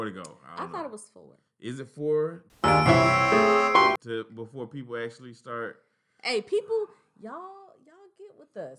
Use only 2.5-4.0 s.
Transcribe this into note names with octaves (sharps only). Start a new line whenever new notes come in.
D#2 G#3 D4 F4 E6 D7
C2 E3 C4 E4 C5 C#5 C7
A3 G#4
D2 G4 B4 C6 C#6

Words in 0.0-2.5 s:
to go. I, I thought it was four. Is it four